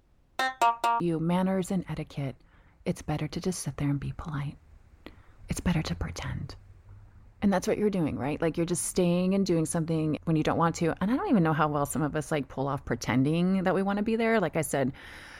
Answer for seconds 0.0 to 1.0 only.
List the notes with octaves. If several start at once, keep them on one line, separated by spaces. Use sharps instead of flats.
C4
A#3
A#3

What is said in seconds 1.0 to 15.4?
you manners and etiquette. It's better to just sit there and be polite. It's better to pretend. And that's what you're doing, right? Like you're just staying and doing something when you don't want to. And I don't even know how well some of us like pull off pretending that we want to be there. Like I said,